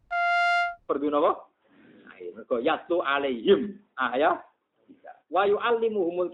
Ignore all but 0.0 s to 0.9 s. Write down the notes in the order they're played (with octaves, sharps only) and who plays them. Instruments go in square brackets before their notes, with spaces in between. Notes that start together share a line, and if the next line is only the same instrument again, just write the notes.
[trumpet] F5